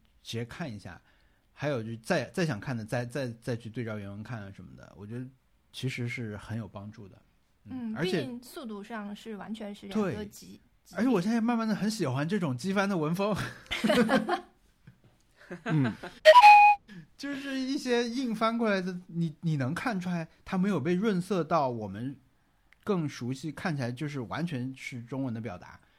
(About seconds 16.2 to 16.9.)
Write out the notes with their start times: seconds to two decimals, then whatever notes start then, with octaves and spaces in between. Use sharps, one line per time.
16.26 D#5
16.34 B5
16.42 G#5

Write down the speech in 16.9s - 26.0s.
就是一些硬翻过来的，你你能看出来它没有被润色到我们更熟悉，看起来就是完全是中文的表达，